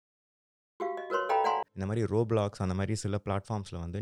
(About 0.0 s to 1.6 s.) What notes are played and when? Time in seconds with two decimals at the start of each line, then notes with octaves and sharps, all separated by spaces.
0.80 F#4 G4 F5
0.97 D#5
1.10 F#4 A#4 B4 C#5 C6
1.29 A4 D#5 F5 G5 A#5 B5
1.44 D5 F5 F#5 G#5 A#5 C6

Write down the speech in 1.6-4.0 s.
இந்த மாதிரி ரோப்ளாக்ஸ் அந்த மாதிரி சில பிளாட்ஃபார்ம்ஸில் வந்து